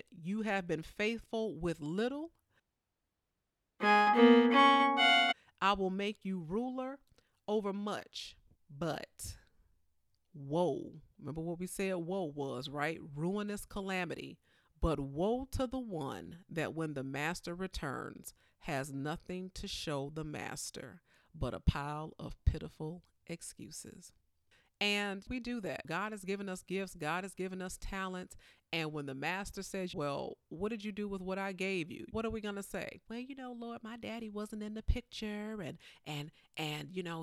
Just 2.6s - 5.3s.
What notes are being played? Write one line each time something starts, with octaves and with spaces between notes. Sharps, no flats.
G#3 G#5
A#3 B3
C#4 C#6
F5 F#5